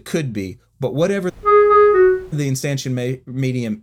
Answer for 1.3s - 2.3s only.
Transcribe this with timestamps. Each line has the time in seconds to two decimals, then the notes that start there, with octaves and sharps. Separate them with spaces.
1.45 G#4
1.69 G#4
1.94 F#4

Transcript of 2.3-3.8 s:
the instantiation ma- medium